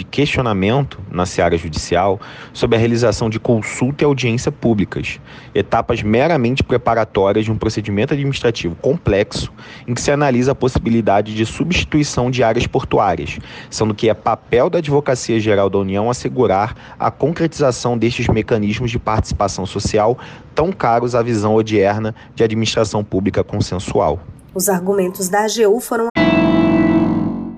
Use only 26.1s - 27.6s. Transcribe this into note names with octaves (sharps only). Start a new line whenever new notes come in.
F#1 G#2 E3 D#4 E4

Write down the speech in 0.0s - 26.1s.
de questionamento na seara judicial sobre a realização de consulta e audiência públicas, etapas meramente preparatórias de um procedimento administrativo complexo em que se analisa a possibilidade de substituição de áreas portuárias, sendo que é papel da Advocacia Geral da União assegurar a concretização destes mecanismos de participação social tão caros à visão odierna de administração pública consensual. Os argumentos da AGU foram